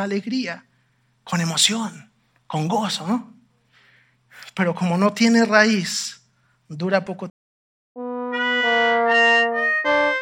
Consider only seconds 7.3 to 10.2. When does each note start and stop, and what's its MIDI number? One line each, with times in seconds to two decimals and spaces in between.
7.97 8.60 59
8.33 8.97 71
8.64 9.67 58
9.07 9.41 82
9.54 9.79 75
9.85 10.09 62
9.85 10.18 72